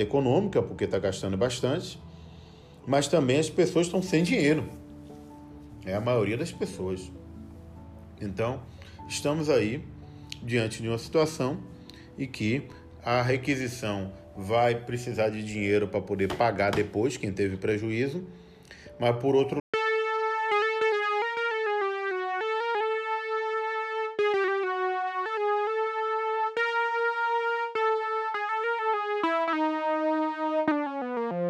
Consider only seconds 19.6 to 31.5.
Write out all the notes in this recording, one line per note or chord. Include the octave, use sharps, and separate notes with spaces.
A4
G#4
A4
A4
G#4
A#4
A#4
A4
G#4
G4
F#4
A4
A#4
G#4
A4
G#4
G4
F#4
G4
F#4
A4
G#4
A4
A#4
A4
G#4
A4
A#4
A4
G#4
E4
E4
D#4
D#4
D4
C#4
B3
A#3
F3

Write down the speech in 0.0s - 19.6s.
econômica, porque está gastando bastante, mas também as pessoas estão sem dinheiro. É a maioria das pessoas. Então, estamos aí diante de uma situação e que a requisição vai precisar de dinheiro para poder pagar depois quem teve prejuízo, mas por outro